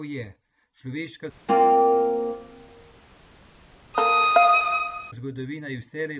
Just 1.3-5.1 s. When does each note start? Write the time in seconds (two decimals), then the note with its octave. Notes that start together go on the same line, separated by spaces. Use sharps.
1.49 A#3 C4 F4
3.98 A#3 A4 D#6
4.36 F5